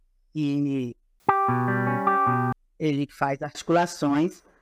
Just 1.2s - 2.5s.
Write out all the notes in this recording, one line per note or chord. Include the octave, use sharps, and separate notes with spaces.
G4
B2
G3
C#4
G4
B2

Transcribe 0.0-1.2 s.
que